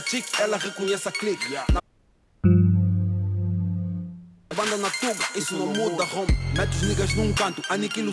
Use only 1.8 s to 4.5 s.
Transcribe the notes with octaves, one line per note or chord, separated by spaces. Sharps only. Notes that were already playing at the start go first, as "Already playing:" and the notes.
G2 F3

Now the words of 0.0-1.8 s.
chick, ela reconhece a clique. Na